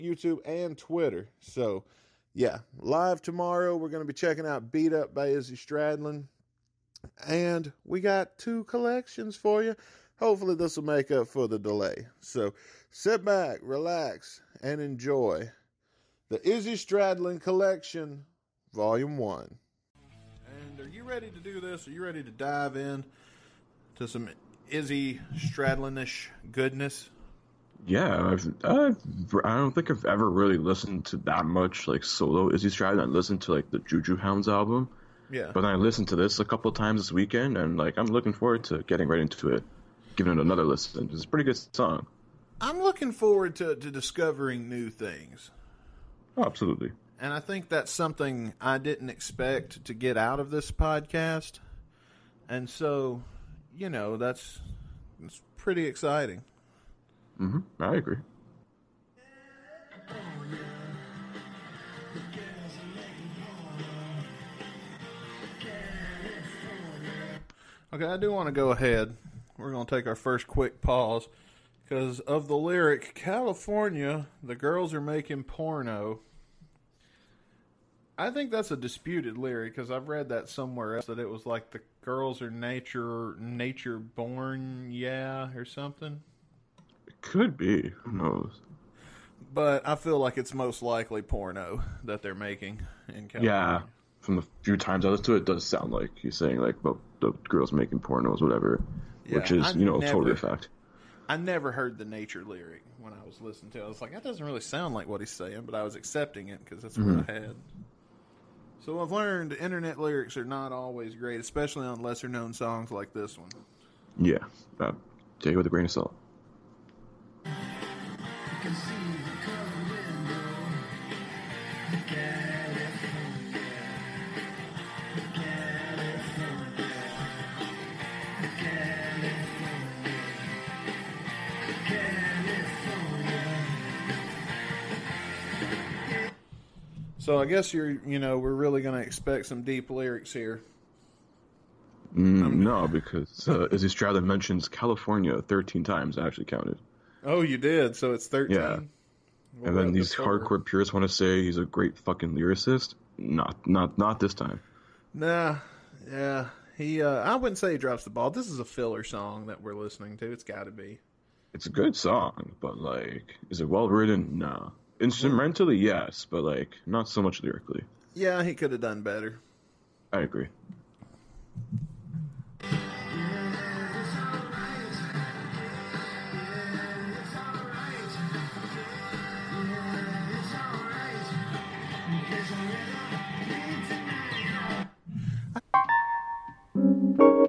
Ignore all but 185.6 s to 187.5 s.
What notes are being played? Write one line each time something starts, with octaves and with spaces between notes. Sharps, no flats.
G5 C6 C#6
A#5 A6
G3 C4 C#4
C#4 D#4 G#4 A#4 C#5 C#6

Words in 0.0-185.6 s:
YouTube, and Twitter. So, yeah, live tomorrow. We're going to be checking out Beat Up by Izzy Stradlin. And we got two collections for you. Hopefully, this will make up for the delay. So, sit back, relax, and enjoy the Izzy Stradlin Collection, Volume 1. And are you ready to do this? Are you ready to dive in to some Izzy Stradlinish goodness? Yeah, I've, I've, I don't think I've ever really listened to that much like solo Izzy Stradlin. I listened to like the Juju Hounds album, Yeah. but I listened to this a couple times this weekend, and like I'm looking forward to getting right into it, giving it another listen. It's a pretty good song. I'm looking forward to, to discovering new things. Oh, absolutely. And I think that's something I didn't expect to get out of this podcast. And so, you know, that's it's pretty exciting. Mm-hmm. I agree. Okay, I do want to go ahead. We're going to take our first quick pause because of the lyric California, the girls are making porno. I think that's a disputed lyric because I've read that somewhere else that it was like the girls are nature nature born, yeah, or something. It could be. Who knows? But I feel like it's most likely porno that they're making in California. Yeah. From the few times I listened to it, it does sound like he's saying like about the girls making pornos, whatever. which is, I you know, totally a fact. I never heard the nature lyric when I was listening to it. I was like, that doesn't really sound like what he's saying, but I was accepting it because that's what mm-hmm. I had. So I've learned internet lyrics are not always great, especially on lesser known songs like this one. Yeah. Uh, take it with a grain of salt. So I guess you're, you know, we're really going to expect some deep lyrics here. Mm, no, because uh, Izzy Stradlin mentions California 13 times. I actually counted. Oh, you did. So it's thirteen. Yeah. Well, and then these the hardcore purists want to say he's a great fucking lyricist. Not, not, not this time. Nah, yeah. He, uh, I wouldn't say he drops the ball. This is a filler song that we're listening to. It's got to be. It's a good song, but like, is it well written? No. Instrumentally, yes, but like, not so much lyrically. Yeah, he could have done better. I agree. I